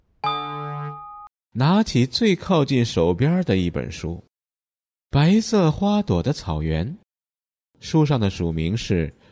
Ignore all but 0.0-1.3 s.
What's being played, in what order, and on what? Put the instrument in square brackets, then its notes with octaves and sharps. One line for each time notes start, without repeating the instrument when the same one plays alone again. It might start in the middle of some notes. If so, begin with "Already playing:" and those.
[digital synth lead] D3 [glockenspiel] G#5 D#6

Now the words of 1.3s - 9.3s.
拿起最靠近手边的一本书，《白色花朵的草原》。书上的署名是